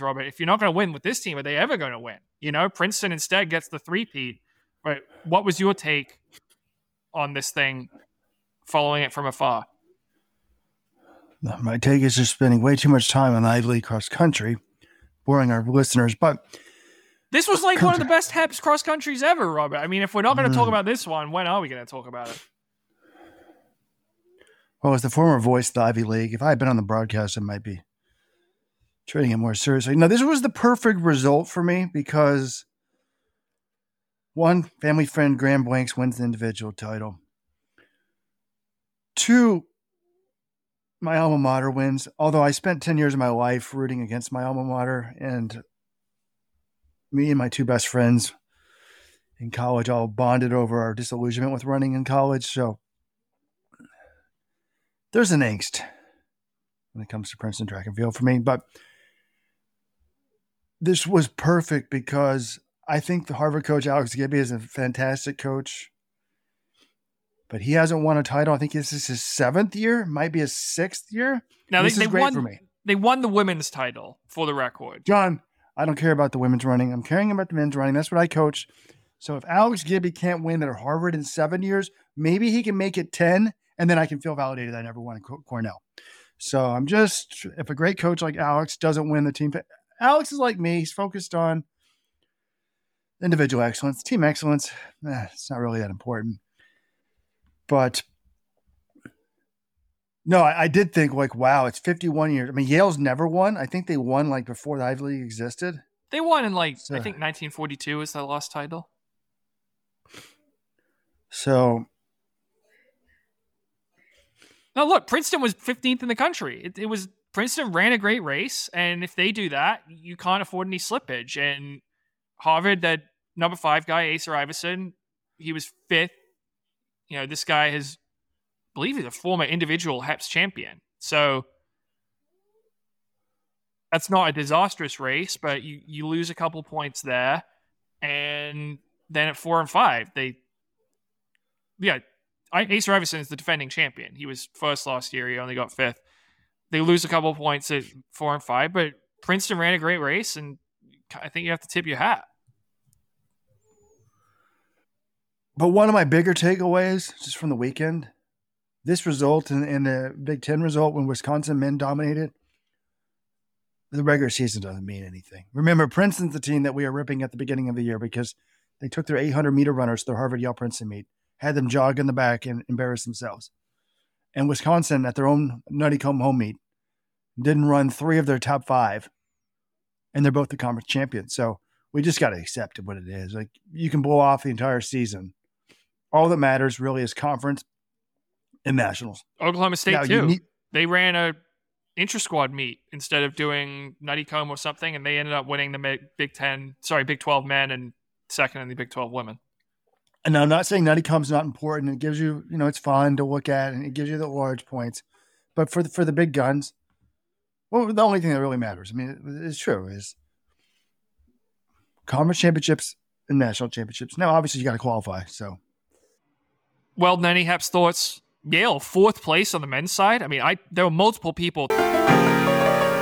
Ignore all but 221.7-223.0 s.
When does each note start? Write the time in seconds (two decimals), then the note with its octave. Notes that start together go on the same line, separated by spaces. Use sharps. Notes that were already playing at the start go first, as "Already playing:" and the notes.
Already playing: A2 G4 A4
221.78 F4
221.93 E4
222.07 C#3 F3 A#3 G4
222.26 A#4
222.47 C#5
222.61 C#5
222.66 D5
222.81 C#5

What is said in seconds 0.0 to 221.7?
Robert. If you're not going to win with this team, are they ever going to win? You know, Princeton instead gets the three-peat. But what was your take on this thing, following it from afar? My take is just spending way too much time on Ivy League cross country, boring our listeners. But this was like one of the best HEPS cross countries ever, Robert. I mean, if we're not going to mm. talk about this one, when are we going to talk about it? Well, as the former voice of the Ivy League, if I had been on the broadcast, I might be treating it more seriously. Now, this was the perfect result for me because one, family friend Graham Blanks wins the individual title. Two, my alma mater wins. Although I spent 10 years of my life rooting against my alma mater, and me and my two best friends in college all bonded over our disillusionment with running in college. So there's an angst when it comes to Princeton track and field for me, but this was perfect because I think the Harvard coach Alex Gibby is a fantastic coach, but he hasn't won a title. I think this is his seventh year, might be his sixth year. Now this they, is great won, for me. They won the women's title for the record. John, I don't care about the women's running. I'm caring about the men's running. That's what I coach. So if Alex Gibby can't win at Harvard in seven years, maybe he can make it ten and then I can feel validated I never won at Cornell. So I'm just if a great coach like Alex doesn't win the team Alex is like me. He's focused on individual excellence, team excellence. Eh, it's not really that important. But no, I, I, did think like, wow, it's 51 years. I mean, Yale's never won. I think they won like before the Ivy League existed. They won in like so, I think 1942 was the last title. So now look, Princeton was 15th in the country. It, it was Princeton ran a great race, and if they do that, you can't afford any slippage. And Harvard, that number five guy, Acer Iverson, he was fifth. You know, this guy has believe he's a former individual HEPS champion. So that's not a disastrous race, but you, you lose a couple points there. And then at four and five, they, yeah, Acer Iverson is the defending champion. He was first last year. He only got fifth. They lose a couple points at four and five, but Princeton ran a great race, and I think you have to tip your hat. But one of my bigger takeaways, just from the weekend, this result and, and the Big Ten result when Wisconsin men dominated, the regular season doesn't mean anything. Remember, Princeton's the team that we are ripping at the beginning of the year because they took their 800 meter runners to their Harvard Yale Princeton meet, had them jog in the back and embarrass themselves. And Wisconsin at their own Nuttycombe home meet didn't run three of their top five, and they're both the conference champions. So we just got to accept what it is. Like you can blow off the entire season. All that matters really is conference and nationals. Oklahoma State now, too. Need- they ran a intra squad meet instead of doing Nuttycombe or something, and they ended up winning the Big Ten, sorry, Big Twelve men and second in the Big Twelve women. And I'm not saying Nuttycombe's not important. It gives you, you know, it's fun to look at and it gives you the large points. But for the, for the big guns, well, the only thing that really matters, I mean, it's true, is conference championships and national championships. Now, obviously, you got to qualify. So, well, Nenny Hep's thoughts Yale fourth place on the men's side. I mean, I there were multiple people